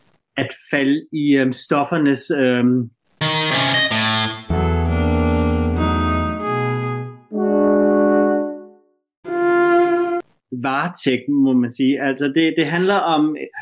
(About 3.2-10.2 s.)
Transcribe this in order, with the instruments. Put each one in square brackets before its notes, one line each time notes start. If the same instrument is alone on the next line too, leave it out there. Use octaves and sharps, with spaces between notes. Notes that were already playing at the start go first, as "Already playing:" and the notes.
[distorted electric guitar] D#3
C3 C#4
D#5
A2
[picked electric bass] E2 [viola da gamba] F#3 A4
[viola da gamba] A#3 C4 D4
F#3 A3 D#4
B2 G#4
[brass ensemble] G#3 D4 F#4
[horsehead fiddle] F4